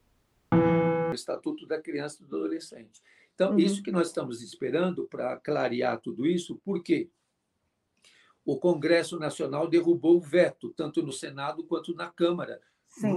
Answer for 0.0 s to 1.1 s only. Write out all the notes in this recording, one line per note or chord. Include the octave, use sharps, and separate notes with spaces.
E3